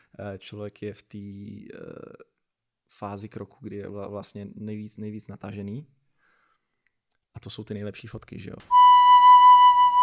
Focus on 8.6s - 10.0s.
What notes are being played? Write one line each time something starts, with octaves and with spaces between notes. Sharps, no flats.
B5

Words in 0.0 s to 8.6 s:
eh, člověk je v té eh, fázi kroku, kdy je vlastně nejvíc, nejvíc natažený. A to jsou ty nejlepší fotky, že jo?